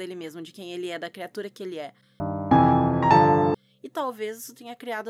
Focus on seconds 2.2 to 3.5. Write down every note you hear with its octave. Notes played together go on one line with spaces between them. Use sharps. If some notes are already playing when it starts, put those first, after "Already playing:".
Already playing: G2 D#3
F2 C3 E3 G#5
A#5
G2 D3 F3 A5